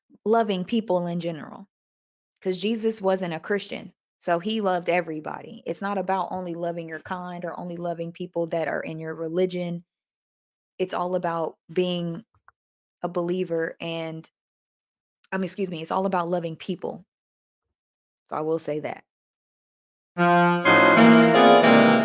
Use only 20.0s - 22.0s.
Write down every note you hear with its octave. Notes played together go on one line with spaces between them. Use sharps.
F3
A2 F3 C#4 D#4 F#4 C6
E3 A#3
B3 C4 F4 G#4 D5
C3 D#3 E3 G3 G#3 A#3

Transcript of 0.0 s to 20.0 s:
loving people in general. Cuz Jesus wasn't a Christian. So he loved everybody. It's not about only loving your kind or only loving people that are in your religion. It's all about being a believer and I mean excuse me, it's all about loving people so I will say that.